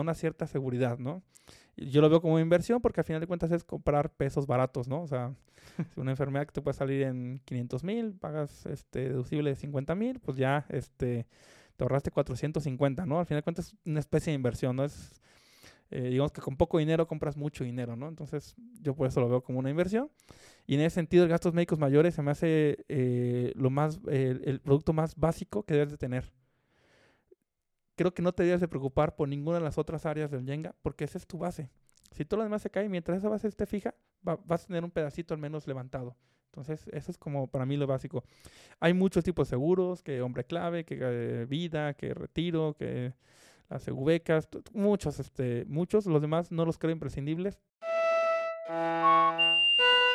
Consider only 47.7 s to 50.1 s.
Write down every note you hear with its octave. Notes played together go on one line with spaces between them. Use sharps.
E5
E3
C#6
F7
B4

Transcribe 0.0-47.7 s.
una cierta seguridad, ¿no? Yo lo veo como inversión porque al final de cuentas es comprar pesos baratos, ¿no? O sea, si una enfermedad que te puede salir en 500 mil, pagas este deducible de 50 mil, pues ya este, te ahorraste 450, ¿no? Al final de cuentas es una especie de inversión, ¿no? Es, eh, digamos que con poco dinero compras mucho dinero, ¿no? Entonces yo por eso lo veo como una inversión. Y en ese sentido, el gastos médicos mayores se me hace eh, lo más, el producto más básico que debes de tener creo que no te debes de preocupar por ninguna de las otras áreas del Jenga, porque esa es tu base. Si todo lo demás se cae, mientras esa base esté fija, vas a tener un pedacito al menos levantado. Entonces, eso es como para mí lo básico. Hay muchos tipos de seguros, que hombre clave, que eh, vida, que retiro, que las becas, muchos, este, muchos. Los demás no los creo imprescindibles.